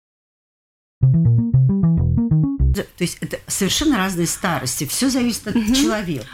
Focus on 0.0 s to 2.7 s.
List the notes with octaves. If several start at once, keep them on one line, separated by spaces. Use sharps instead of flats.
C3
E3
A#2
A#3
C3
G3
E3
E1
A#3
D#3
C#4
C2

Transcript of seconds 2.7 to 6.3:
То есть это совершенно разные старости. Все зависит от угу. человека.